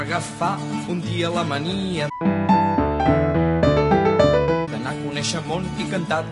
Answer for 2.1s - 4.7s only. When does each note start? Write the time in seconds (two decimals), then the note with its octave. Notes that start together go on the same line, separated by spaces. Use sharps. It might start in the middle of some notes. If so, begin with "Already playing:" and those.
Already playing: B5
2.21 G2 E3
2.49 G2 E3 A5
2.78 D2 D3
3.00 G5
3.06 E2 D3 E5
3.34 E2 E3
3.63 D2 D3 D5
3.77 A4
3.91 G2 E3 G4
4.05 A4
4.19 D2 D3 D5
4.33 B4
4.48 E3 B4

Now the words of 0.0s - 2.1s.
agafar un dia la mania